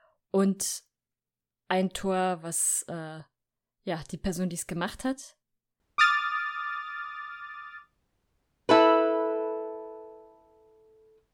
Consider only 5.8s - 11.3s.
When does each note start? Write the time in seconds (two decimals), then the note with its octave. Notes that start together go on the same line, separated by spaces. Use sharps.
5.98 D6 D#6 F6 A6
8.69 E4 A4 B4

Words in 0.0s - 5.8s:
Und ein Tor, was, äh, ja, die Person, die es gemacht hat,